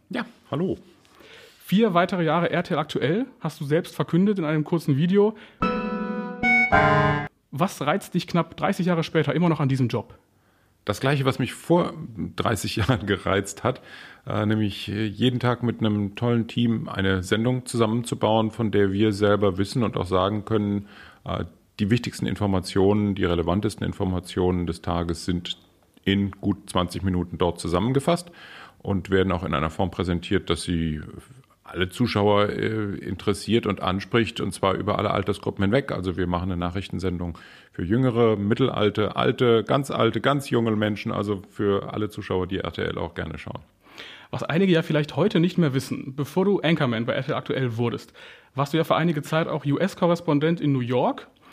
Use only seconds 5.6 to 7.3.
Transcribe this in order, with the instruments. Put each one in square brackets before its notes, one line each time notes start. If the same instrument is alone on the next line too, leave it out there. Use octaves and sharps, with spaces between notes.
[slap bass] F#3 G#3 A3 [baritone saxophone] B3 [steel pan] E6
[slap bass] A#3 [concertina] F#5
[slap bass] D1 F#2 D#3 [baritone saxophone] D3 [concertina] G#3 [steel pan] F5 G5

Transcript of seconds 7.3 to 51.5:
Was reizt dich knapp 30 Jahre später immer noch an diesem Job? Das Gleiche, was mich vor 30 Jahren gereizt hat, äh, nämlich jeden Tag mit einem tollen Team eine Sendung zusammenzubauen, von der wir selber wissen und auch sagen können, äh, die wichtigsten Informationen, die relevantesten Informationen des Tages sind in gut 20 Minuten dort zusammengefasst und werden auch in einer Form präsentiert, dass sie alle Zuschauer äh, interessiert und anspricht, und zwar über alle Altersgruppen hinweg. Also wir machen eine Nachrichtensendung für jüngere, mittelalte, alte, ganz alte, ganz junge Menschen, also für alle Zuschauer, die RTL auch gerne schauen. Was einige ja vielleicht heute nicht mehr wissen, bevor du Anchorman bei RTL aktuell wurdest, warst du ja für einige Zeit auch US-Korrespondent in New York.